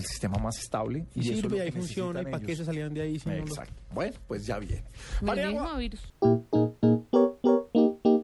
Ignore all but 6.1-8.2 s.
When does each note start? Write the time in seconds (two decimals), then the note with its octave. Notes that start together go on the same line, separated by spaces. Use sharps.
6.22 A#2 A#3 E4 G4
6.53 A#2 A#3 D#4 G#4
6.83 A#2 A#3 D#4 G#4
7.13 B3 G4 A#4 C#5
7.44 B3 G4 A#4 C#5
7.75 A#3 D#4 G4
8.05 A#3 D#4 G4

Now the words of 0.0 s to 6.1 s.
sistema más estable. Y eso es sirve, ahí que funciona. ¿Y para qué ellos. se salían de ahí? si no lo- Exacto. Bueno, pues ya bien. El mismo virus.